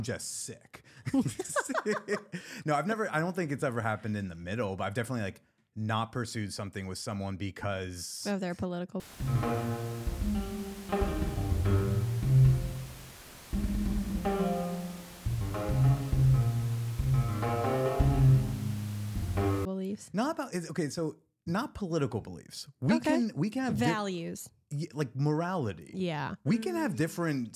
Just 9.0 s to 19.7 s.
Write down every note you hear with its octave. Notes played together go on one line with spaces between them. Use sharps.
C3
A#2
G#2
A#2
F3
G#3
G3
F3
G3
F3
D#3
D#3
G2
F2
G2
A#2
C3
F3
G3
G#3
G#3
G3
G3
F3
G3
F3
A#2
G2
G#2
C3
C#3
C3
A#2
C3
A#2
G#2
A#2
C3
C#3
C#3
C3
G#2
F2
G2